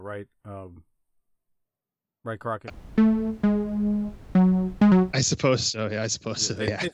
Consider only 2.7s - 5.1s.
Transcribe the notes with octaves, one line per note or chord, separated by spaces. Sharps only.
A3
G#3
F#3
G#3
F#3